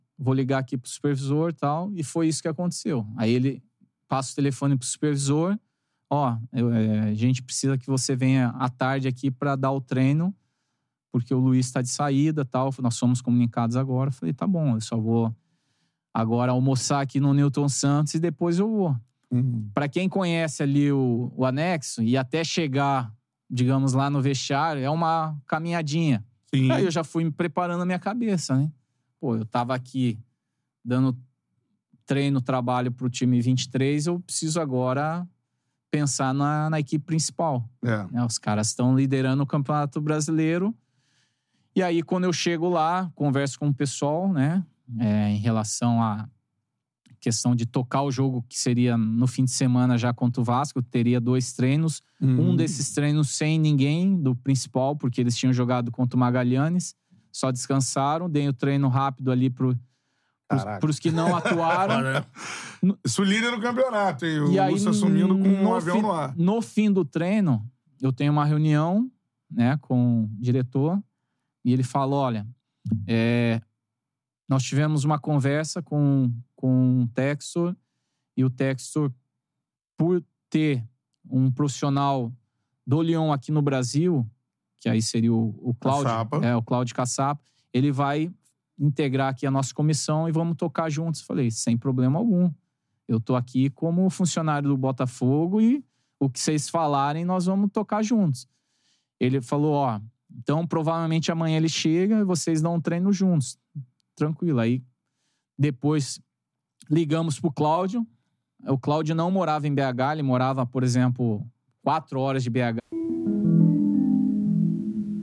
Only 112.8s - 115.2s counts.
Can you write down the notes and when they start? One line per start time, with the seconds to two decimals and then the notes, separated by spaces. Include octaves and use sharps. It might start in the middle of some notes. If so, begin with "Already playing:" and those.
112.92 E4
113.09 B3
113.26 G#3
113.44 E3
113.61 D4
113.78 G#3
113.94 C4
114.12 G#3
114.29 G#3
114.46 E3
114.63 E4
114.80 A3
114.97 G#3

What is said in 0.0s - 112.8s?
vou ligar aqui pro supervisor e tal. E foi isso que aconteceu. Aí ele passa o telefone pro supervisor, ó, eu- é, a gente precisa que você venha à tarde aqui para dar o treino, porque o Luiz está de saída tal. Nós somos comunicados agora. Eu falei, tá bom, eu só vou agora almoçar aqui no Newton Santos e depois eu vou. Uhum. Para quem conhece ali o, o anexo e até chegar, digamos, lá no vestiário, é uma caminhadinha. Sim. Aí eu já fui me preparando a minha cabeça, né? Pô, eu tava aqui dando treino, trabalho pro time 23, eu preciso agora pensar na, na equipe principal É. né? Os caras estão liderando o Campeonato Brasileiro. E aí, quando eu chego lá, converso com o pessoal, né? é, em relação à questão de tocar o jogo que seria no fim de semana já contra o Vasco, teria dois treinos. Uhum. Um desses treinos sem ninguém do principal, porque eles tinham jogado contra o Magalhães, só descansaram, dei o treino rápido ali pro, Caraca. pros que não atuaram. Isso líder no campeonato, hein? O E aí, Lúcio assumindo com um avião fim, no ar. No fim do treino, eu tenho uma reunião né, com o diretor e ele fala: olha, é, nós tivemos uma conversa com, com o Textor e o Textor, por ter um profissional do Lyon aqui no Brasil, que aí seria o, o Cláudio, é, o Cláudio Caçapa, ele vai integrar aqui a nossa comissão e vamos tocar juntos. Falei, sem problema algum. Eu tô aqui como funcionário do Botafogo e o que vocês falarem, nós vamos tocar juntos. Ele falou, ó, então provavelmente amanhã ele chega e vocês dão um treino juntos. Tranquilo. Aí depois ligamos pro Cláudio. O Cláudio não morava em BH, ele morava, por exemplo, quatro horas de BH.